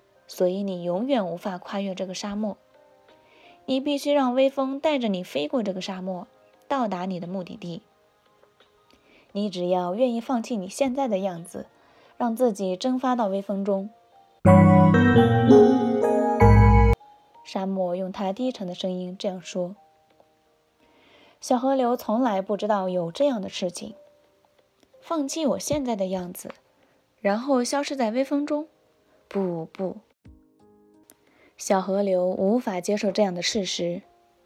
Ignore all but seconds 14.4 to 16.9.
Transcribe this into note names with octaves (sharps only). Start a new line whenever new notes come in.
G2 E3 C#5 F#5 B5 C#6
B3 A#4 E6 G6 A#6
A#2 A#3 G5
A#3 C4 G#4 F#5
A#4 D#5 G#5
A#1 G#2 A#4 G#5 B5 C#7